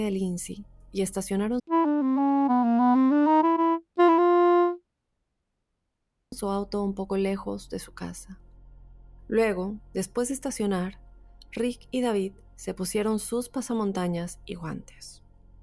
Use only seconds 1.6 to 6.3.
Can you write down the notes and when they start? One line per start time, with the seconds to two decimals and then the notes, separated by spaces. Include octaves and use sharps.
1.70 E4
1.85 D4
2.01 C4
2.17 C#4
2.48 B3
2.64 A#3
2.79 B3
2.95 C4
3.11 D4
3.27 D#4
3.43 E4
3.58 E4
3.99 F4
4.09 E4
4.18 F4